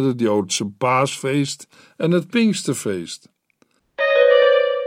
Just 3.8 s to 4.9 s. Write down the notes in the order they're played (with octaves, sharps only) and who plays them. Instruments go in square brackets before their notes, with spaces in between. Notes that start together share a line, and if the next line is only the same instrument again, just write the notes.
[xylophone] C#5 [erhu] D#5
[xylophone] C#5
B4
C5
[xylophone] C#5 [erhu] D5
[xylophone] C5